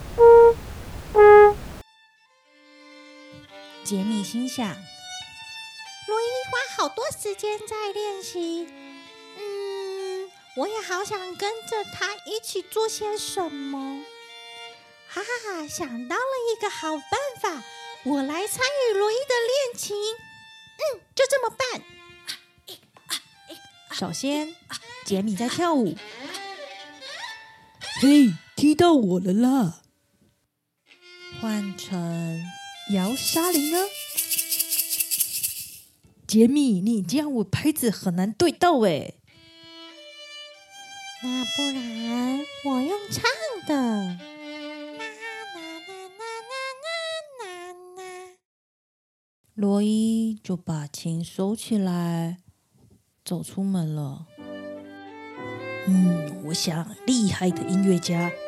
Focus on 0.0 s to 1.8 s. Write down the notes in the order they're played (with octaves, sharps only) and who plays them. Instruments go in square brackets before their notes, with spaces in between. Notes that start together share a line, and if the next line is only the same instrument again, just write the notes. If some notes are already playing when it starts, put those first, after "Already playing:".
[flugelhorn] A#4
G#4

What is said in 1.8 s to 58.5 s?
杰米心想：罗伊花好多时间在练习，嗯，我也好想跟着他一起做些什么。哈哈哈！想到了一个好办法，我来参与罗伊的练琴。嗯，就这么办。首先，杰米在跳舞。嘿，踢到我了啦！换成摇沙铃呢？杰米，你这样我拍子很难对到哎。那不然我用唱的。罗伊就把琴收起来，走出门了。嗯，我想厉害的音乐家